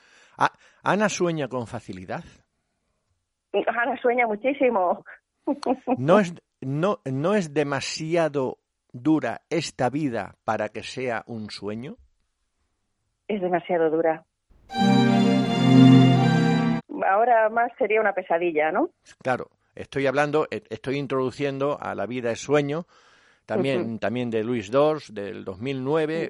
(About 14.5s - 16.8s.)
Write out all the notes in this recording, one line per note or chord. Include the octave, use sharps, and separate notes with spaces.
C3 G3 A#3 G5
F5
C3 F3 A#3 F5
E3 A#3 G5